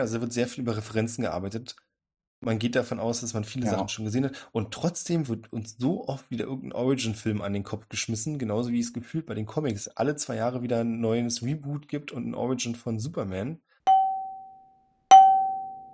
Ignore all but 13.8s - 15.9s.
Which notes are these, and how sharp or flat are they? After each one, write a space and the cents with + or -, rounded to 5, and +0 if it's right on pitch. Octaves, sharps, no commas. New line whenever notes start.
G5 -35
G5 -30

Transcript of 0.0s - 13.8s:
Also da wird sehr viel über Referenzen gearbeitet. Man geht davon aus, dass man viele Ja. Sachen schon gesehen hat. Und trotzdem wird uns so oft wieder irgendein Origin-Film an den Kopf geschmissen, genauso wie es gefühlt bei den Comics alle zwei Jahre wieder ein neues Reboot gibt und ein Origin von Superman,